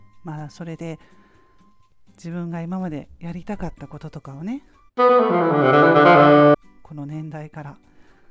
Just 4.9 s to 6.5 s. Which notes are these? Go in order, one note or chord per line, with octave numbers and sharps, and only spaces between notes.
B3
B3
A3
F3
E3
D3
C3
D3
E3
D3
F3
D3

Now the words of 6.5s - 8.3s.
この年代から